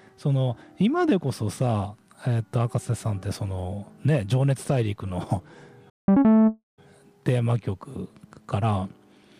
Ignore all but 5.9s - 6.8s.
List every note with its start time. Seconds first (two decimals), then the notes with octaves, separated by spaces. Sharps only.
6.08 G3
6.16 C#4
6.25 A3